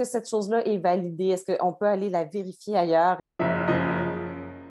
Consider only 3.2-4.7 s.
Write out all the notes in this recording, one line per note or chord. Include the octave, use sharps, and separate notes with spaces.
F#1 F#2 C#3 F3 E5
F#1 F#2 C#3 F3 D#5